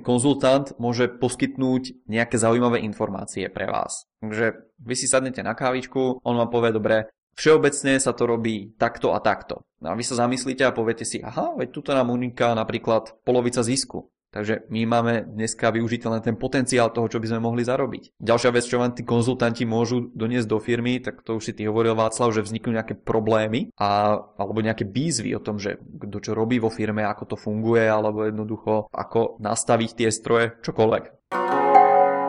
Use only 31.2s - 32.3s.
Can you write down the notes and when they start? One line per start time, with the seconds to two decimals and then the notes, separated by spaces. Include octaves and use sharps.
31.32 F#3 B3 F4
31.48 C#3 B3
31.75 C#5 F#5 G5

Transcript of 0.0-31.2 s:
konzultant môže poskytnúť nejaké zaujímavé informácie pre vás. Takže vy si sadnete na kávičku, on vám povie, dobre, Všeobecne sa to robí takto a takto. No a vy sa zamyslíte a poviete si, aha, veď tuto nám uniká napríklad polovica zisku. Takže my máme dneska využiť len ten potenciál toho, čo by sme mohli zarobiť. Ďalšia vec, čo vám tí konzultanti môžu doniesť do firmy, tak to už si ty hovoril Václav, že vzniknú nejaké problémy a, alebo nejaké výzvy o tom, že kto čo robí vo firme, ako to funguje, alebo jednoducho ako nastaviť tie stroje, čokoľvek.